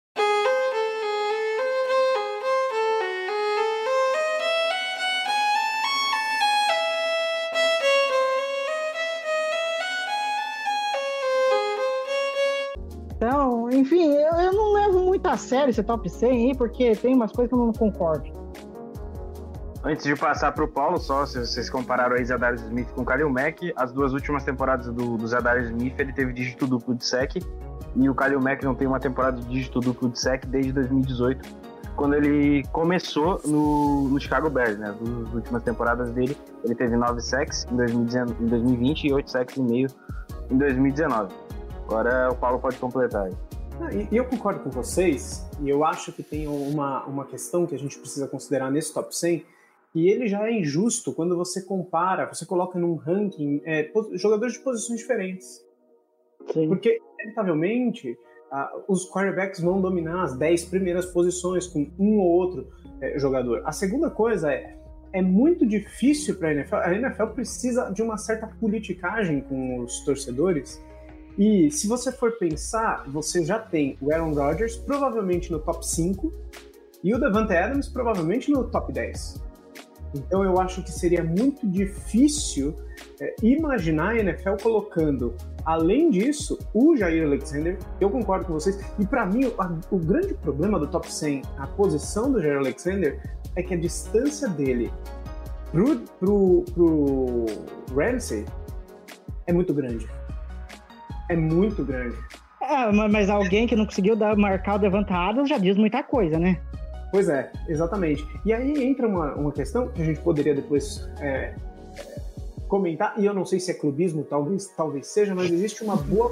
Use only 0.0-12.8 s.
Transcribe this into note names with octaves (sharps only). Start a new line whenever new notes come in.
G#4
C5
A4
G#4
A4
C5
C5
G#4
C5
A4
F#4
G#4
A4
C5
D#5
E5
F#5
F#5
G#5
A5
C#6
A5
G#5
E5
E5
C#5
C5
C#5
D#5
E5
D#5
E5
F#5
G#5
A5
G#5
C#5
C5
G#4
C5
C#5
C#5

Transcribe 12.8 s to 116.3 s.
Então, enfim, eu, eu não levo muito a sério esse top 100 aí, porque tem umas coisas que eu não concordo. Antes de passar para o Paulo, só se vocês compararam aí Zadarius Smith com Kalil Mack, as duas últimas temporadas do, do Zadarius Smith ele teve dígito duplo de sec e o Kalil Mack não tem uma temporada de dígito duplo de sec desde 2018, quando ele começou no, no Chicago Bears, né? As últimas temporadas dele, ele teve 9 sacks em, 2020 e 8 sacks e meio em 2019. Agora o Paulo pode completar aí. E eu concordo com vocês, e eu acho que tem uma, uma questão que a gente precisa considerar nesse top 100, e ele já é injusto quando você compara, você coloca num ranking é, jogadores de posições diferentes. Sim. Porque, inevitavelmente, os quarterbacks vão dominar as 10 primeiras posições com um ou outro é, jogador. A segunda coisa é, é muito difícil para a NFL, a NFL precisa de uma certa politicagem com os torcedores, e se você for pensar, você já tem o Aaron Rodgers provavelmente no top 5 e o Devante Adams provavelmente no top 10. Então eu acho que seria muito difícil é, imaginar a NFL colocando, além disso, o Jair Alexander. Eu concordo com vocês. E para mim, o, o, grande problema do top 100, a posição do Jair Alexander, é que a distância dele pro, pro, pro Ramsey é muito grande. É muito grande. É, mas alguém que não conseguiu dar, marcar o levantado já diz muita coisa, né? Pois é, exatamente. E aí entra uma, uma questão que a gente poderia depois é, comentar, e eu não sei se é clubismo, talvez, talvez seja, mas existe uma boa